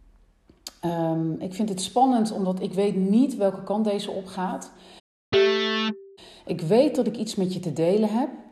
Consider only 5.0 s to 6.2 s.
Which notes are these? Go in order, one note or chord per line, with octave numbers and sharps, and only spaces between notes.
A3 G4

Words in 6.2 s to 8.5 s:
Ik weet dat ik iets met je te delen heb.